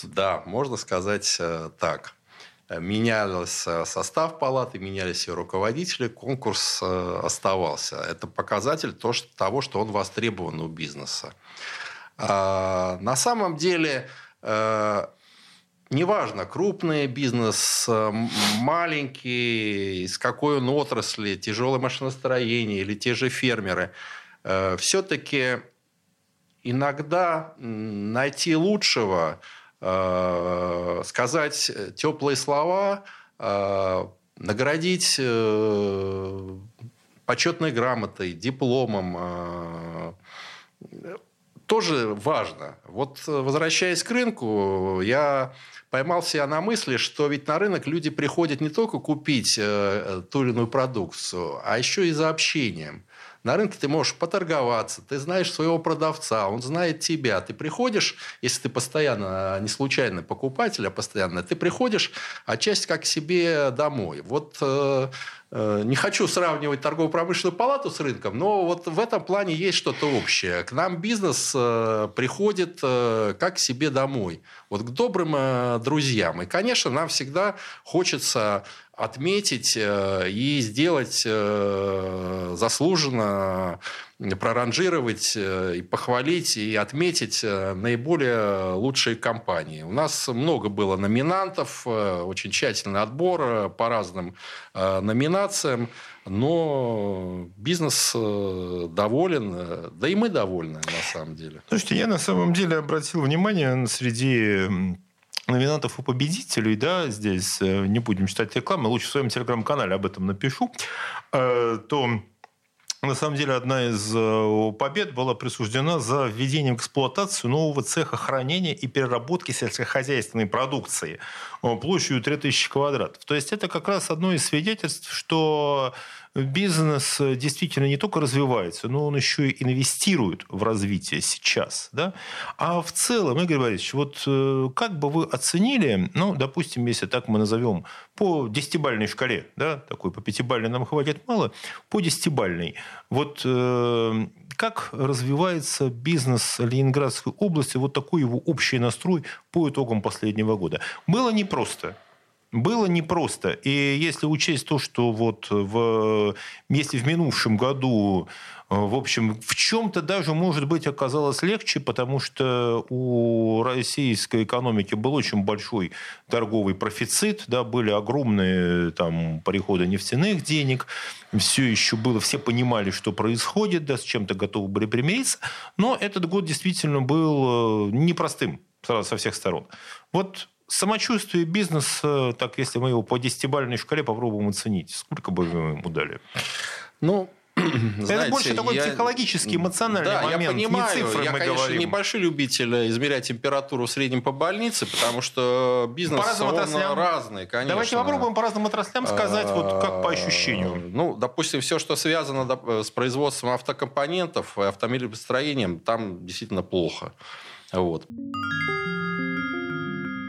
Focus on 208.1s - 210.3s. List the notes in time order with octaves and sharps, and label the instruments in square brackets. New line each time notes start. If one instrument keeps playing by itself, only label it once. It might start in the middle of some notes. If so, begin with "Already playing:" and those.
Already playing: [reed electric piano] A#3
C#4
[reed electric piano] G2 [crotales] D#6
[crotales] F6
[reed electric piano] D#3 [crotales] G#6
[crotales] C7
[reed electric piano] G4
F3
F3
C4
[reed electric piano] C#4 [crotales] F6
[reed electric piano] F4
[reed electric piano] D#3 [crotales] F6
[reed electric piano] G3
[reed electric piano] C4 [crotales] F6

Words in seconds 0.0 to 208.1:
Да, можно сказать э, так. Менялся состав палаты, менялись ее руководители, конкурс оставался. Это показатель того, что он востребован у бизнеса. На самом деле неважно, крупный бизнес, маленький, из какой он отрасли, тяжелое машиностроение или те же фермеры, э, все-таки иногда найти лучшего, э, сказать теплые слова, э, наградить почетной грамотой, дипломом, тоже важно. Вот возвращаясь к рынку, я поймал себя на мысли, что ведь на рынок люди приходят не только купить э, ту или иную продукцию, а еще и за общением. На рынке ты можешь поторговаться, ты знаешь своего продавца, он знает тебя. Ты приходишь, если ты постоянно, не случайный покупатель, а постоянно, ты приходишь отчасти как к себе домой. Вот э, Э, не хочу сравнивать торгово-промышленную палату с рынком, но вот в этом плане есть что-то общее. К нам бизнес э, приходит как к себе домой, вот к добрым друзьям. И, конечно, нам всегда хочется отметить и сделать заслуженно проранжировать и похвалить и отметить наиболее лучшие компании. У нас много было номинантов, очень тщательный отбор по разным номинациям, но бизнес доволен, да и мы довольны на самом деле. Слушайте, я на самом деле обратил внимание среди номинантов и победителей, да, здесь не будем читать рекламы, лучше в своем телеграм-канале об этом напишу, то на самом деле, одна из э, побед была присуждена за введение в эксплуатацию нового цеха хранения и переработки сельскохозяйственной продукции э, площадью 3000 квадратов. То есть это как раз одно из свидетельств, что бизнес э, действительно не только развивается, но он еще и инвестирует в развитие сейчас. Да? А в целом, Игорь Борисович, вот э, как бы вы оценили, ну, допустим, если так мы назовем, по десятибальной шкале, да, такой по пятибальной нам хватит мало, по десятибальной, вот э, как развивается бизнес Ленинградской области, вот такой его общий настрой по итогам последнего года? Было непросто, было непросто. И если учесть то, что вот в, если в минувшем году в общем, в чем-то даже, может быть, оказалось легче, потому что у российской экономики был очень большой торговый профицит, да, были огромные там, приходы нефтяных денег, все еще было, все понимали, что происходит, да, с чем-то готовы были примириться, но этот год действительно был э, непростым со всех сторон. Вот самочувствие бизнеса, так если мы его по десятибалльной шкале попробуем оценить, сколько бы вы ему дали? Ну, Знаете, это больше такой я... психологический, эмоциональный да, момент. Я понимаю, не цифры я, мы конечно, говорим. небольшой любитель измерять температуру в среднем по больнице, потому что бизнес по разным отраслям. разный, конечно. Давайте попробуем по разным отраслям сказать, вот как по ощущению. Ну, допустим, все, что связано с производством автокомпонентов и автомобилестроением, там действительно плохо. Вот,